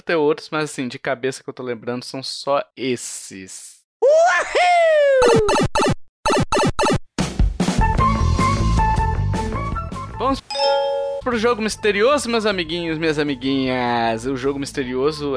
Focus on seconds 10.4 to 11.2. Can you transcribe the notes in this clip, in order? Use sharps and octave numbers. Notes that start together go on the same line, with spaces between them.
A#4 C#5 G#5 A5